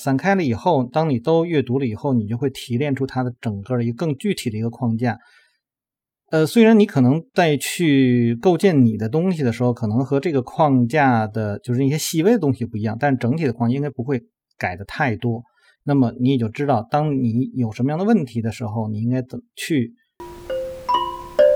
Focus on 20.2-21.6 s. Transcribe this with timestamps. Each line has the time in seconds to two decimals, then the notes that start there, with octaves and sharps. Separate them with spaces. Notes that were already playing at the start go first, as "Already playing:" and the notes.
Already playing: F4
20.50 C5
20.89 B5
20.94 F4 C6
21.39 C5 D5